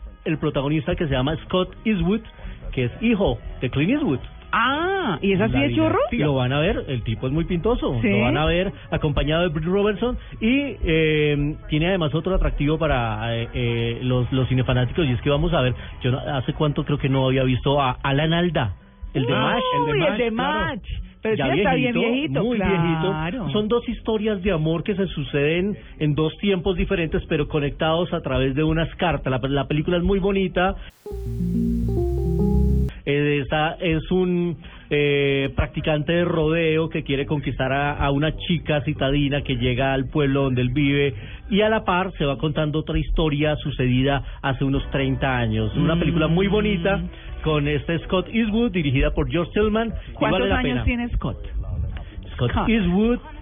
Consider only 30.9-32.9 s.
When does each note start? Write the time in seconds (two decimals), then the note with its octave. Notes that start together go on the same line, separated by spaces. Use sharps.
31.06 G#4
31.11 A#1 G4
31.26 A#2
31.40 F3
31.54 A#3
31.69 A#1
31.83 A#2
31.88 G4
31.97 C2 F4
32.12 C3
32.18 G4
32.26 E3
32.39 G3 G#4
32.54 C2
32.69 C3